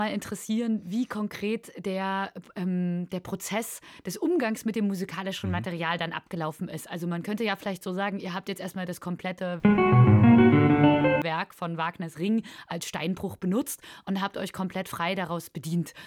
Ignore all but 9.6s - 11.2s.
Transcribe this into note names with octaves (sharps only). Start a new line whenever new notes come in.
G#3
F#4
B2
G#2
A#3
F#4
D3
D3
D4
C5